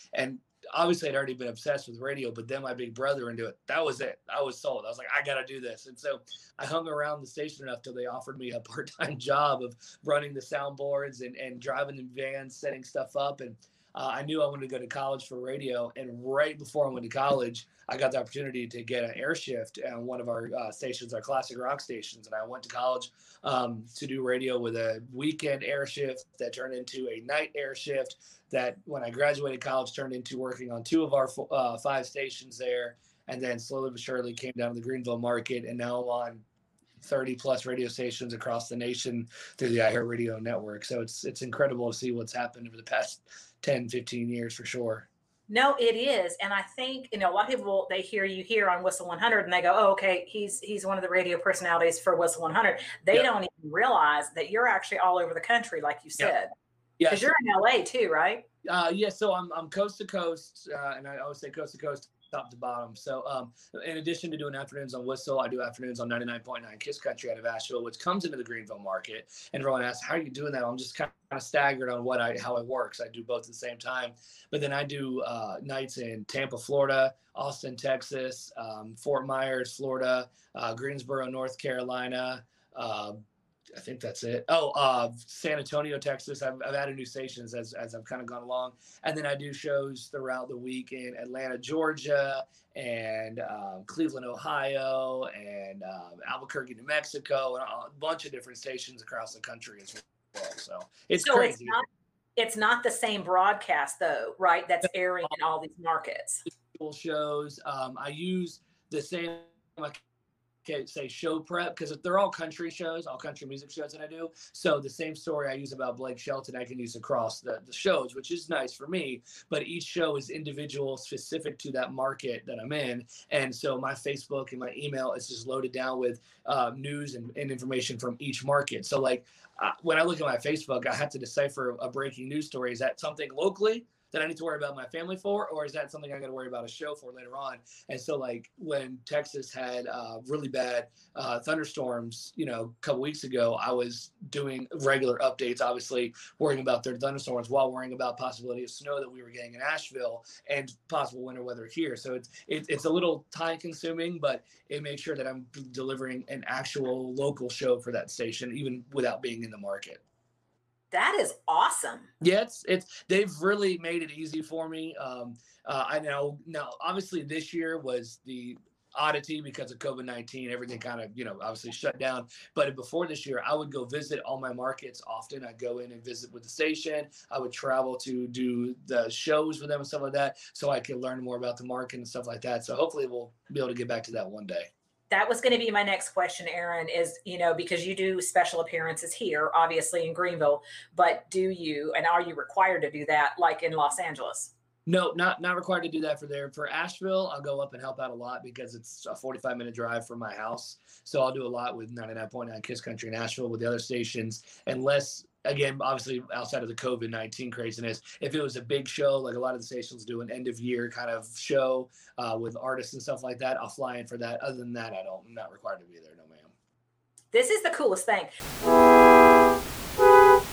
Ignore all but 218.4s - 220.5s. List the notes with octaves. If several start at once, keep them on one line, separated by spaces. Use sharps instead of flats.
B3 E4 G4 G#4
G4 G#4 B4